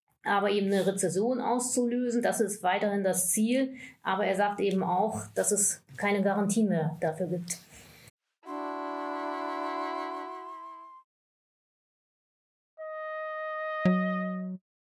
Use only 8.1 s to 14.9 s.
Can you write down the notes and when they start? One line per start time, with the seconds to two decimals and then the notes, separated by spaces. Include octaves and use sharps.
8.47 D4 E4 F#4 C6
12.80 D#5
13.85 F#3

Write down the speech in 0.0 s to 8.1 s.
aber eben eine Rezession auszulösen. Das ist weiterhin das Ziel. Aber er sagt eben auch, dass es keine Garantie mehr dafür gibt.